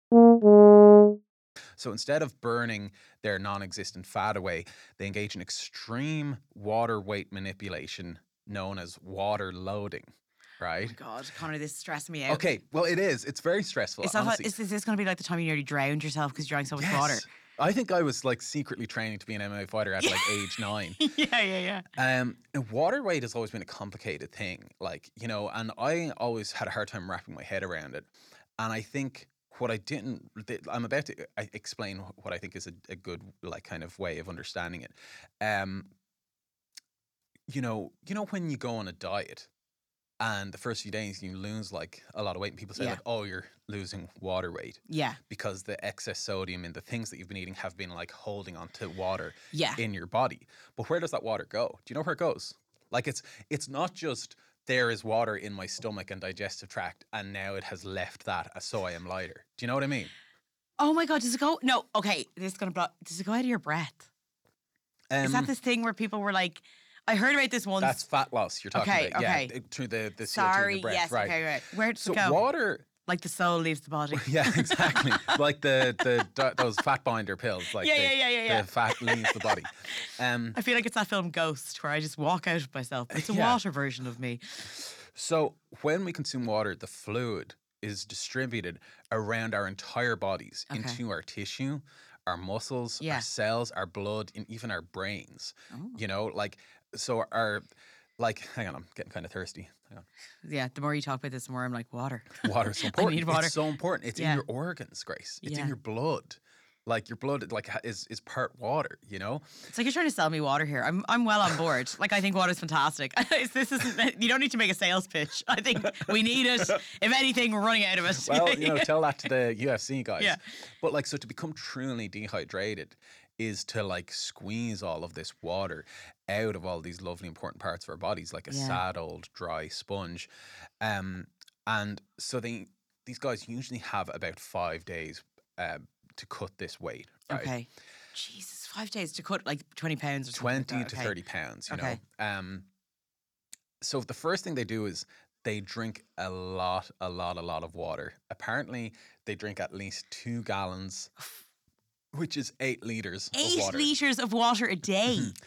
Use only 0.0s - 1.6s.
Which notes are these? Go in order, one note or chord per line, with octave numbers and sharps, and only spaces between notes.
A#3
G#3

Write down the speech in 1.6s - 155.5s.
So instead of burning their non existent fat away, they engage in extreme water weight manipulation known as water loading. Right. God, Conor, this is stressing me out. Okay. Well, it is. It's very stressful. Is, that, honestly. is, is this going to be like the time you nearly drowned yourself because you drank so much Yes. water? I think I was like secretly training to be an MMA fighter at like age nine. yeah, yeah, yeah. Um, and water weight has always been a complicated thing, like you know, and I always had a hard time wrapping my head around it. And I think what I didn't, I'm about to uh, explain what I think is a, a good like kind of way of understanding it. Um, you know, you know when you go on a diet. And the first few days you lose like a lot of weight, and people say Yeah. like, "Oh, you're losing water weight." Yeah. because the excess sodium in the things that you've been eating have been like holding onto water Yeah. in your body. But where does that water go? Do you know where it goes? Like it's it's not just there is water in my stomach and digestive tract and now it has left that so I am lighter. Do you know what I mean? Oh my God, does it go? No, okay, this is going to blow. Does it go out of your breath? Um, is that this thing where people were like, I heard about this once. that's fat loss you're talking Okay, about. okay. Yeah, through the the CO2 in Sorry, breath, yes, right. okay, right. Where does So it go? water like the soul leaves the body. Yeah, exactly. like the the those fat binder pills. Like Yeah, the, yeah, yeah, yeah, yeah. The fat leaves the body. Um, I feel like it's that film Ghost where I just walk out of myself. It's a Yeah. water version of me. So when we consume water, the fluid is distributed around our entire bodies Okay. into our tissue, our muscles, Yeah. our cells, our blood, and even our brains. Oh. You know, like so our like hang on, I'm getting kind of thirsty. Hang on. Yeah, the more you talk about this, the more I'm like, water. Water is so important. need water. It's so important. It's Yeah. in your organs, Grace. It's Yeah. in your blood. Like your blood like is is part water, you know? It's like you're trying to sell me water here. I'm I'm well on board. like I think water's fantastic. This isn't. You don't need to make a sales pitch. I think we need it. If anything, we're running out of it. Well, you know, tell that to the UFC guys. Yeah. But like, so to become truly dehydrated is to like squeeze all of this water out of all these lovely important parts of our bodies, like a Yeah. sad old dry sponge. Um, and so they these guys usually have about five days um, to cut this weight. Right? Okay. Jesus, five days to cut like twenty pounds or something. like 20 that. to Okay. 30 pounds, you Okay. know. Um, so the first thing they do is they drink a lot, a lot, a lot of water. Apparently, they drink at least two gallons, which is eight liters of Eight water. liters of water a day.